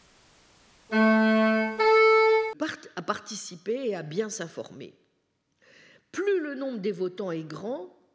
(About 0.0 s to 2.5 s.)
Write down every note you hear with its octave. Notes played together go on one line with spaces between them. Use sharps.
A3
A4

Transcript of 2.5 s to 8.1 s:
à participer et à bien s'informer. Plus le nombre des votants est grand,